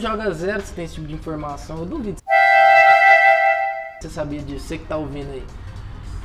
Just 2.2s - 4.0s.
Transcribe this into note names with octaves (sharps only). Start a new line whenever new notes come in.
E5 F5 G5